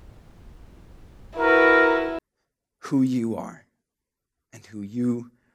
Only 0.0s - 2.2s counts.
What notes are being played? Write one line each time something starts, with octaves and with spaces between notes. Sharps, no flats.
E4 F#4 A#4 B4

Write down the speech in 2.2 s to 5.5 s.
who you are and who you